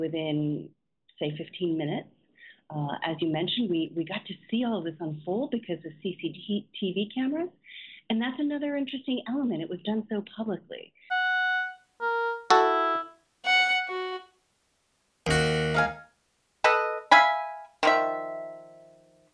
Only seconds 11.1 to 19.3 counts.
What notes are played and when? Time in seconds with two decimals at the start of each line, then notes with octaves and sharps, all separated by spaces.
11.11 F#5
12.01 A#4
12.50 E4 F#4 A4
13.46 F#5
13.89 F#4
15.27 D#2 F#4
15.74 D#4 F5 G#5
16.64 A4 B4 D#5
17.11 E5 F5 G#5 B5
17.83 D#3 F3 E5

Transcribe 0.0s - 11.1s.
within say 15 minutes. Uh, as you mentioned, we, we got to see all of this unfold because of CCTV cameras. And that's another interesting element. It was done so publicly.